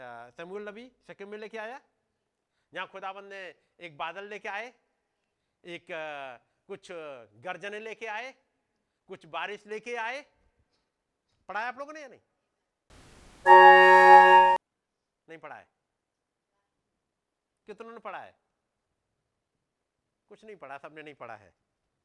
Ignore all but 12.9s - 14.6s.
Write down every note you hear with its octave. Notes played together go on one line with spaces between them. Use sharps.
F#3 C#5 G#5 A#5